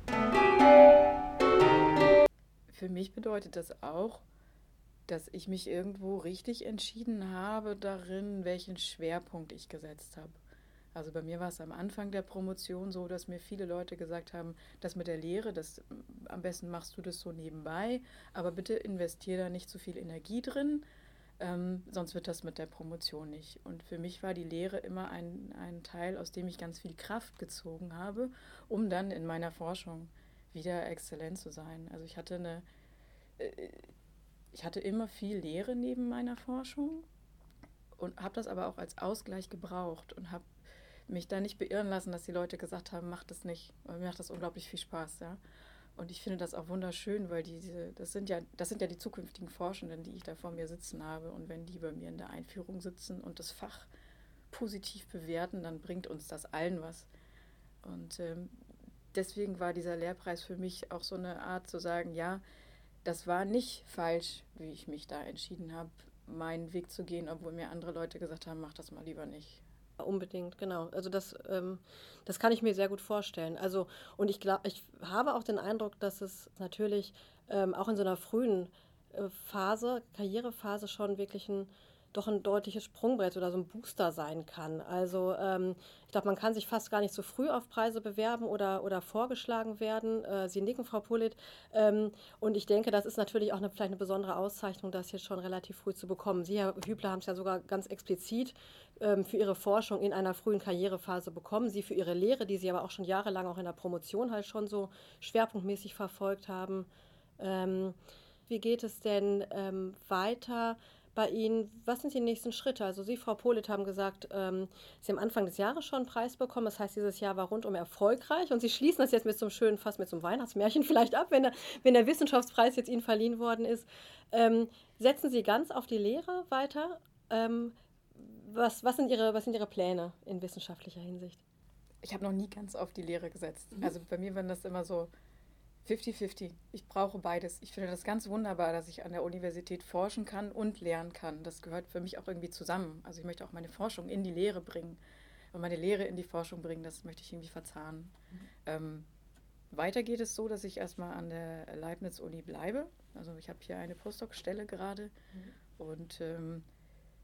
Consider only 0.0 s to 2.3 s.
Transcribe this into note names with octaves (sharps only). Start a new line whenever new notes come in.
A3 B3
F#4 G4 G#5
C4 D4 D5 F#5 G#5
F#4 A4 C5
D#3 G4 A#5
D4 G4